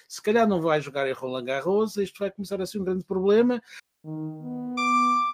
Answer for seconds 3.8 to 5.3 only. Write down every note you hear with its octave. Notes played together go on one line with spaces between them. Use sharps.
D#3
B3
D6